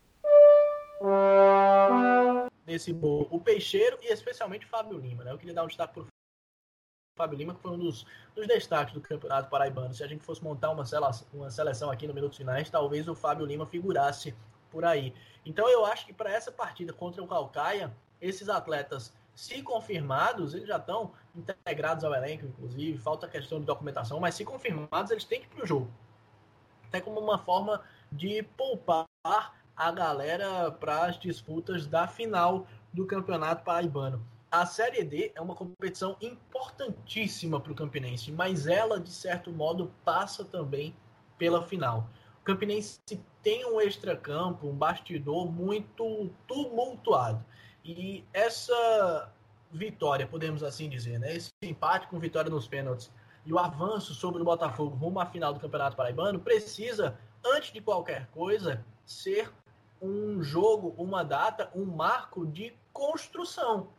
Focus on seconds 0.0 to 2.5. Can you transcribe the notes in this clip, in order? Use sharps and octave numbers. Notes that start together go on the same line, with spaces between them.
D5
G3
B3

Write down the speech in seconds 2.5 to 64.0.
Nesse o Peixeiro e especialmente o Fábio Lima, né? Eu queria dar um destaque para o Fábio Lima, que foi um dos, dos destaques do Campeonato Paraibano. Se a gente fosse montar uma seleção, uma seleção aqui no Minutos Finais, talvez o Fábio Lima figurasse por aí. Então eu acho que para essa partida contra o Calcaia, esses atletas, se confirmados, eles já estão integrados ao elenco, inclusive, falta a questão de documentação, mas se confirmados, eles têm que ir para o jogo. Até como uma forma de poupar a galera para as disputas da final do Campeonato Paraibano. A Série D é uma competição importantíssima para o Campinense, mas ela, de certo modo, passa também pela final. O Campinense tem um extracampo, um bastidor muito tumultuado. E essa vitória, podemos assim dizer, né? esse empate com vitória nos pênaltis e o avanço sobre o Botafogo rumo à final do Campeonato Paraibano precisa, antes de qualquer coisa, ser um jogo, uma data, um marco de construção.